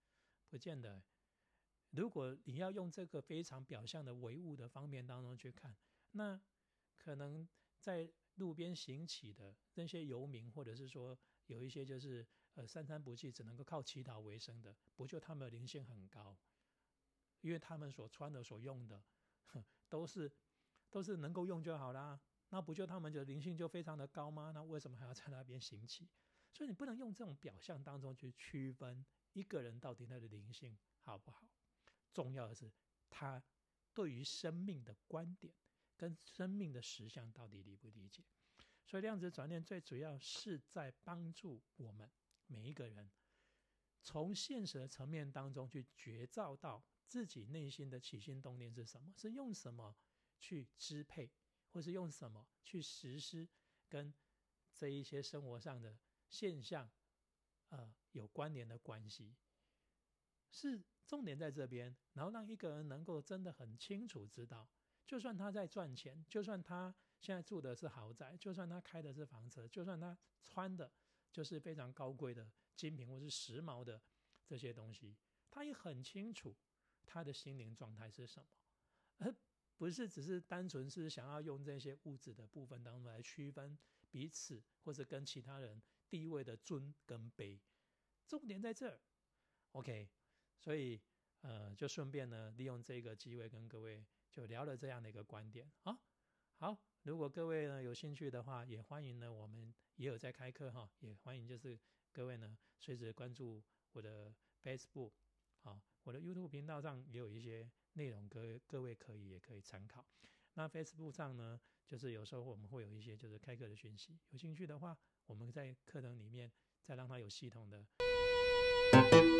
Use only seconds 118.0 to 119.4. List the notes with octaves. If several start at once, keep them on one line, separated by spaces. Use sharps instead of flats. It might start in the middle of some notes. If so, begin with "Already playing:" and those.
Already playing: B4
C3
E3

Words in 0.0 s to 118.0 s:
不见得。如果你要用这个非常表象的唯物的方面当中去看，那可能在路边行乞的那些游民，或者是说有一些就是呃三餐不继，只能够靠乞讨为生的，不就他们的灵性很高？因为他们所穿的、所用的，都是都是能够用就好啦。那不就他们的灵性就非常的高吗？那为什么还要在那边行乞？所以你不能用这种表象当中去区分一个人到底他的灵性好不好。重要的是，他对于生命的观点跟生命的实相到底理不理解？所以量子转念最主要是在帮助我们每一个人，从现实的层面当中去觉照到自己内心的起心动念是什么，是用什么去支配，或是用什么去实施跟这一些生活上的现象，呃，有关联的关系，是。重点在这边，然后让一个人能够真的很清楚知道，就算他在赚钱，就算他现在住的是豪宅，就算他开的是房车，就算他穿的就是非常高贵的精品或是时髦的这些东西，他也很清楚他的心灵状态是什么，而不是只是单纯是想要用这些物质的部分当中来区分彼此或者跟其他人地位的尊跟卑。重点在这儿，OK。所以，呃，就顺便呢，利用这个机会跟各位就聊了这样的一个观点啊。好，如果各位呢有兴趣的话，也欢迎呢，我们也有在开课哈，也欢迎就是 各位呢随时关注我的 Facebook 啊，我的 YouTube 频道上也有一些内容，各各位可以也可以参考。那 Facebook 上呢，就是有时候我们会有一些就是开课的讯息，有兴趣的话，我们在课程里面再让它有系统的。